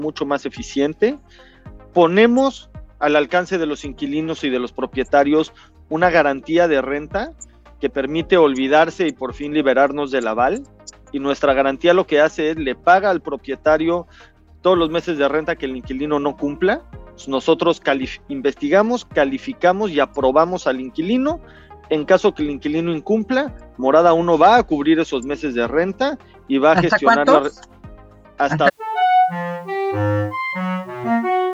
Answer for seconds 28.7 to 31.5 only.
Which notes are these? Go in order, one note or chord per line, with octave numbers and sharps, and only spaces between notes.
A4
F#5
F3
G4
G#2
C6
F#3
B2
A#3
F#4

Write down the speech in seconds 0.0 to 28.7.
mucho más eficiente. Ponemos al alcance de los inquilinos y de los propietarios una garantía de renta que permite olvidarse y por fin liberarnos del aval. Y nuestra garantía lo que hace es le paga al propietario todos los meses de renta que el inquilino no cumpla nosotros investigamos, calificamos y aprobamos al inquilino. En caso que el inquilino incumpla, Morada 1 va a cubrir esos meses de renta y va a gestionar hasta,